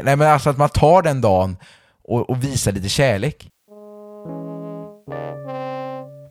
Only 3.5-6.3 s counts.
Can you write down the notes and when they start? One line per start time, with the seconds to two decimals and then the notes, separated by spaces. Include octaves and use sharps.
3.70 G#3
4.25 E3 C#4
5.08 D#2 C#3 D5
5.46 C4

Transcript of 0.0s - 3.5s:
Nej men alltså att man tar den dagen och, och visar lite kärlek.